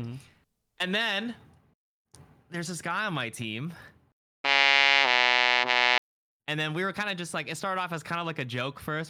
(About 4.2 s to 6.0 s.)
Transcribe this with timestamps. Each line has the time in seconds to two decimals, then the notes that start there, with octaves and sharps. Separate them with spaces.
4.45 C#3
5.05 B2
5.66 B2